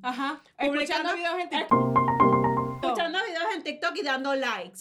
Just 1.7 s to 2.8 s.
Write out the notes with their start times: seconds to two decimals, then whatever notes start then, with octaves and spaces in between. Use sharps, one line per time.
1.71 C3 A#3 C6
1.96 C6
2.08 A#5
2.20 C3 G3 A#3 C6
2.33 C6
2.44 A#5
2.57 C6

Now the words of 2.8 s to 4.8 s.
Escuchando videos en TikTok y dando likes.